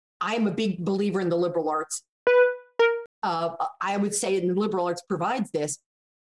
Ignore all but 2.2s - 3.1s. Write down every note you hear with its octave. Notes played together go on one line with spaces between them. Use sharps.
B4
A#4